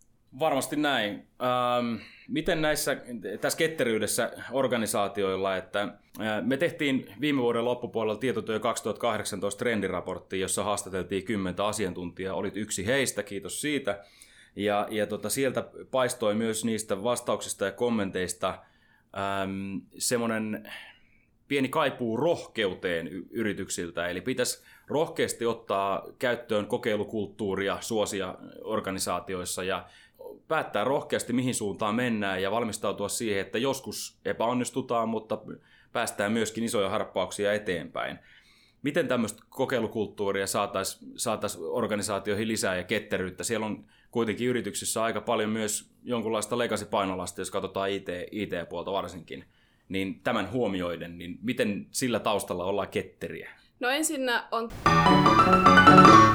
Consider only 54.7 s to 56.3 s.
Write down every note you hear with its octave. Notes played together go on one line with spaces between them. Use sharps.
E2 D6
D3 F#3 B5
A2 D6
E6
F#3
E6
F#2 D6
F#6
D3 F#3 E6
E6
A2 D6
C#6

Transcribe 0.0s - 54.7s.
Varmasti näin. Ähm, miten näissä, tässä ketteryydessä organisaatioilla, että me tehtiin viime vuoden loppupuolella tietotyö 2018 trendiraportti, jossa haastateltiin kymmentä asiantuntijaa, olit yksi heistä, kiitos siitä. Ja, ja tota, sieltä paistoi myös niistä vastauksista ja kommenteista ähm, semmoinen pieni kaipuu rohkeuteen yrityksiltä, eli pitäisi rohkeasti ottaa käyttöön kokeilukulttuuria suosia organisaatioissa ja päättää rohkeasti, mihin suuntaan mennään ja valmistautua siihen, että joskus epäonnistutaan, mutta päästään myöskin isoja harppauksia eteenpäin. Miten tämmöistä kokeilukulttuuria saataisiin saatais organisaatioihin lisää ja ketteryyttä? Siellä on kuitenkin yrityksissä aika paljon myös jonkunlaista legacy-painolasta, jos katsotaan IT, IT-puolta varsinkin. Niin tämän huomioiden, niin miten sillä taustalla ollaan ketteriä? No ensinnä on